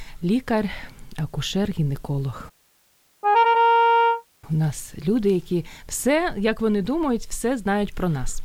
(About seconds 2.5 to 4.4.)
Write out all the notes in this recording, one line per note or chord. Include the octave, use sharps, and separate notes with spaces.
G#4
A#4
A#4
A#4